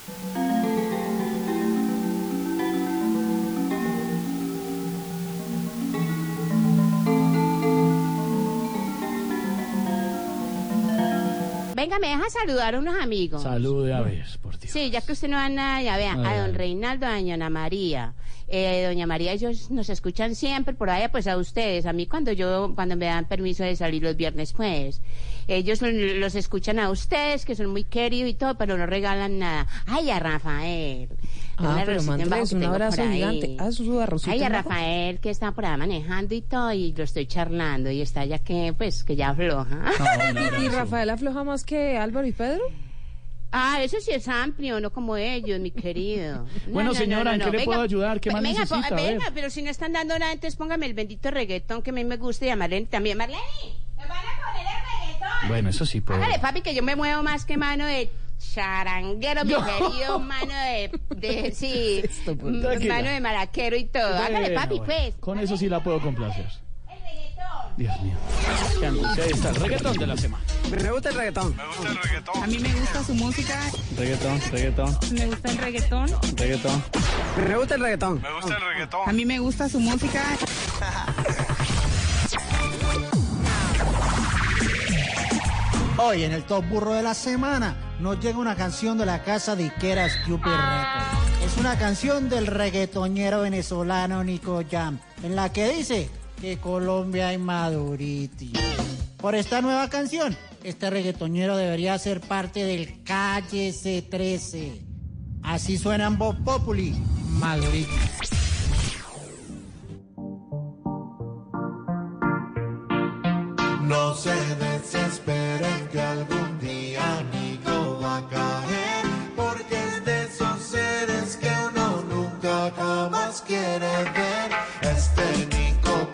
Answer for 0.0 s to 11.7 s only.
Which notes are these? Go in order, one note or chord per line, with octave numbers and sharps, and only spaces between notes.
F#3
F#3
C4 F4 F5
A3 F4 F5
F#3 A4 A5
F#3 G#4 G#5
F#3 G4 G5
A3
F#3 F#4 F#5
F#3
E4 G4 G5
A3
C#4
F#3
E4
F#3
C#4
E4
F#3 F#4 F#5
C#4
E4
A3
F#3
E4
F#3
C#4
A#3 G4 G5
F3
F3
F3
C#4
C#4
F3
C#4
F3
F3
F3
F3
A#3
F3
A#3
C#4
E3 G#4 G#5
D#4
D#4
E3
A3
E3
A3
A3
C4 A4 A5
E3
D#4 A4 A5
E3
C4 A4 A5
E3
D#4
D#4
A#3
G3
A#3
A#3 A5
G3 G#4 G#5
D4
A#3 G4 G5
D4
D4 F#4 F#5
G3
A#3 F#4 F#5
G3
G3 F4 F5
G3
D4
A#3
F#3
F#3
A3
F#3 E5
F#3 F4 F5
D4
F#3
F#3
F#3